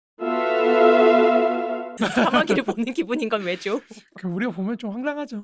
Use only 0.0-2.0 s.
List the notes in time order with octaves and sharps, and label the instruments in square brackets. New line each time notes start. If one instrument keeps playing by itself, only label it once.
[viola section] B3 F4 F#4 A4 E5 F5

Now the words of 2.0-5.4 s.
사마귀를 보는 기분인 건 왜죠? 그 우리가 보면 좀 황당하죠.